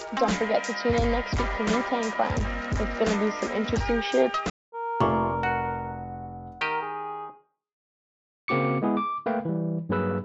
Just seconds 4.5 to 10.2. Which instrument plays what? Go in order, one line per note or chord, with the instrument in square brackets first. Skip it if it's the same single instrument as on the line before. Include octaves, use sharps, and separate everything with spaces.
[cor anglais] A#4
[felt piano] F1 C#6 [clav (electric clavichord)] A#2 [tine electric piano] A3 F4
[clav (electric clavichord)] F#4 [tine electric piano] F#5
[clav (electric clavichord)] D#3 G4 D#5 [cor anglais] A#4
[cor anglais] G#4
[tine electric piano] C#3 A#3 C4 F#4 D6 C#7
G#3 B3 E4 G#4
D6
A3 A#3 B4 F5 G5
E3 G3
G2 F#3 A#3 G#4 B4 E6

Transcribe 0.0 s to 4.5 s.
Don't forget to tune in next week for Wu Tang Clan. It's gonna be some interesting shit.